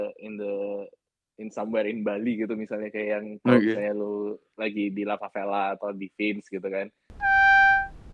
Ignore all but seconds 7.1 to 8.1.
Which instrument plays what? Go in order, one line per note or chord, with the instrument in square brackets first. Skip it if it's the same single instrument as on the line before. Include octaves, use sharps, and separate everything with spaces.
[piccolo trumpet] G5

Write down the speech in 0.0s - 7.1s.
in the in somewhere in Bali gitu misalnya kayak yang Oke. misalnya lo lagi di La Favela atau di Vince gitu kan